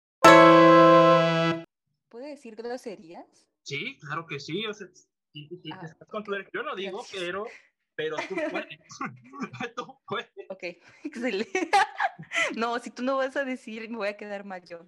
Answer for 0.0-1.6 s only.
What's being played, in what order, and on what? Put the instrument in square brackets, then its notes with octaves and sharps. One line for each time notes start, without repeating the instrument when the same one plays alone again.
[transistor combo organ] E3 [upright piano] E4 [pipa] A4 C#5 [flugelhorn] C5